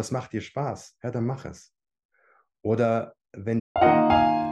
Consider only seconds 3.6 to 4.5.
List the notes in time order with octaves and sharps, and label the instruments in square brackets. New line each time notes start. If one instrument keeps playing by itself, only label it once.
[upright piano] F5
D#3 A#3 F4 D#5 F#5
F5 G#5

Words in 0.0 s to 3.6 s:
es macht dir Spaß, ja, dann mach es. Oder wenn